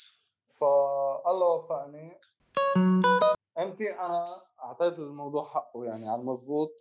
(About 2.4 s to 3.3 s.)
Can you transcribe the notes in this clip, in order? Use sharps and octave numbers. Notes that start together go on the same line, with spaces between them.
C#5
F#3
B4
D#5